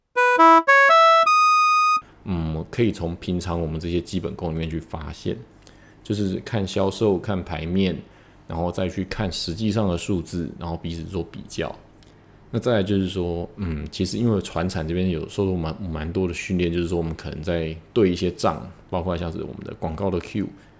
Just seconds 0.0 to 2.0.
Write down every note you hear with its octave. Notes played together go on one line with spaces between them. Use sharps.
B4
E4
C#5
E5
D#6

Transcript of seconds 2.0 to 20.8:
嗯，可以从平常我们这些基本功里面去发现，就是看销售、看牌面，然后再去看实际上的数字，然后彼此做比较。那再来就是说，嗯，其实因为船产这边有受到蛮蛮多的训练，就是说我们可能在对一些账，包括像是我们的广告的 Q，